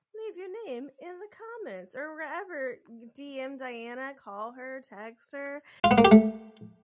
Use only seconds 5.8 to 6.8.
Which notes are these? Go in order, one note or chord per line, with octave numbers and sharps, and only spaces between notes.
F4
B3
A#3
G4
A3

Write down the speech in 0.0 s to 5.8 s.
Leave your name in the comments or wherever. DM Diana, call her, text her,